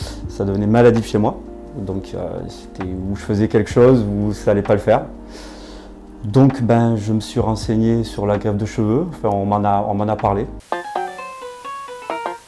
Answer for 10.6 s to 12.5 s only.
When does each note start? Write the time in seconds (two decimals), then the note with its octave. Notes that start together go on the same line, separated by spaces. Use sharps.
10.72 F3 A5
10.84 G#5
10.95 F#3 G5
11.07 D5
11.18 C5
11.42 B4
11.65 C#5
11.88 B4
12.02 A4
12.10 E3 A#4
12.26 F3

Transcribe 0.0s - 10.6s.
Ça devenait maladif chez moi. Donc euh, c'était où je faisais quelque chose ou ça allait pas le faire. Donc ben, je me suis renseigné sur la greffe de cheveux, enfin, on m'en a, parlé.